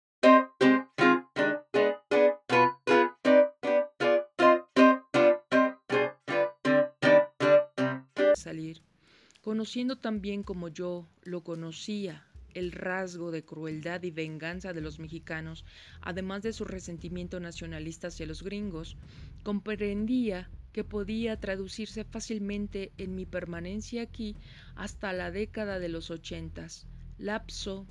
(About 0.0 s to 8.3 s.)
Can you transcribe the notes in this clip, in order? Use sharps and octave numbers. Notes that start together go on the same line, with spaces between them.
C4 G4 C5 D#5
G#3 C4 G4 C5
D#3 G#3 C4 F4 G#4
D#3 G#3 D4 G4
G#3 B3 D4 G#4
B3 D4 G#4
B2 B3 F4 B4
B3 F4 G#4 B4
C4 D#4 B4 D5
B3 D4 G4
B3 F4 G#4 B4 D5
C4 F4 C5 D#5
C4 G4 C5 D#5
G3 B3 D4 F4
G3 C4 G4 C5 D#5
B2 G3 D4 G#4 C5
D3 G3 D4 F4 B4
D3 G3 C4
D#3 G3 B3 D4
D3 G3 D4
C3 G3 C4
G#3 D4 G4